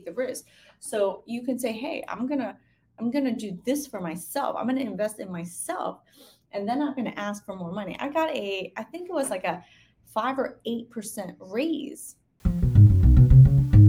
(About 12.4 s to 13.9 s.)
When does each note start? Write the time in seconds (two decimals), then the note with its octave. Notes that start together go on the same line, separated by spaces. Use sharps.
12.45 F3
12.62 B2
12.75 G#2
12.90 F#2
13.03 B1
13.17 B2
13.30 C3
13.45 C#3
13.58 D4
13.73 G#2